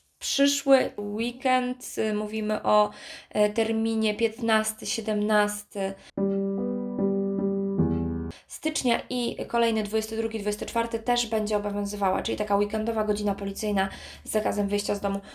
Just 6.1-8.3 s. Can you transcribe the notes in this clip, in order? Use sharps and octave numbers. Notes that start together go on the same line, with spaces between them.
G3
B3
G3
G3
E2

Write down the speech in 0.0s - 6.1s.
przyszły weekend, y, mówimy o e, terminie 15-17